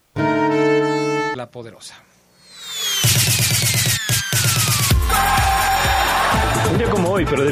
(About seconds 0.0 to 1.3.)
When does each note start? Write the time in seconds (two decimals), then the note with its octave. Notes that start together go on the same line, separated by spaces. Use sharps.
0.16 D3 A3 D#4 A#4
0.49 A4
0.81 A4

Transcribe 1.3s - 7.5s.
la poderosa. Un día como hoy, pero de